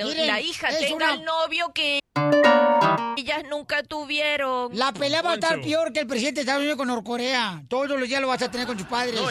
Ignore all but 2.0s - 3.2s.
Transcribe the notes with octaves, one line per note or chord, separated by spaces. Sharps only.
D3
D5
A#3 B3 C#5 D5 A#5
D#3 E3 G3
A#3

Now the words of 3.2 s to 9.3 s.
ellas nunca tuvieron. La pelea va a estar peor que el presidente de Estados Unidos con Norcorea. Todos los días lo vas a tener con tus padres. No,